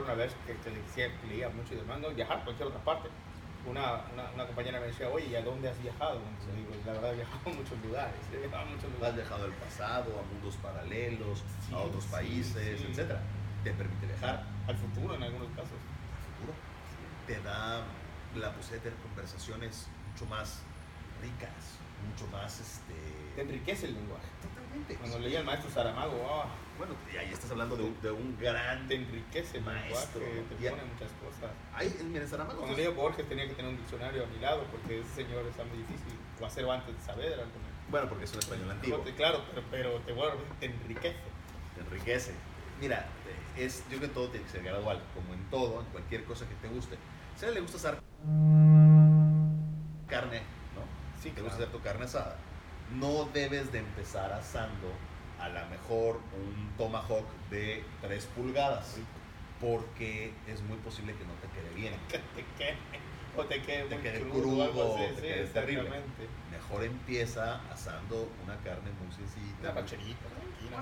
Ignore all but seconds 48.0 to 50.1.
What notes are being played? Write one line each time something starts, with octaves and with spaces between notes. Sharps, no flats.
D#3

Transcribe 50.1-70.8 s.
carne, ¿no? Sí, te claro. gusta hacer tu carne asada, no debes de empezar asando a lo mejor un tomahawk de 3 pulgadas, porque es muy posible que no te quede bien. Que te quede, o te quede, Te muy quede crudo, o crudo, así, te sí, quede terrible. Mejor empieza asando una carne muy sencilla. Una muy- tranquila.